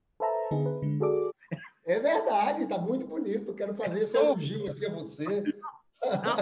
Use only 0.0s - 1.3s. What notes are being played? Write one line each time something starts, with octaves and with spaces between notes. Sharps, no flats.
A4 B4 C5 E5 A5 A#5
D3 B3 D#4 G#4
B4
D3 G#3
F#4 G#4 A4 D5 D6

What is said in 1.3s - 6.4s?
é verdade, está muito bonito. Quero fazer esse elogio aqui a você.